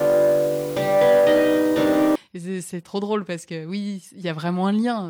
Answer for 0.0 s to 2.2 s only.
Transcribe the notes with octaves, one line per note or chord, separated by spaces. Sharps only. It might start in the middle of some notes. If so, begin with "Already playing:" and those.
Already playing: D3 G3 B3 D4 F4
G3 G4
B3 B4
D#4 D#5
D#3 G3 C4 D4 D#4 D5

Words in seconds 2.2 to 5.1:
C'est- trop drôle parce que oui, il y a vraiment un lien.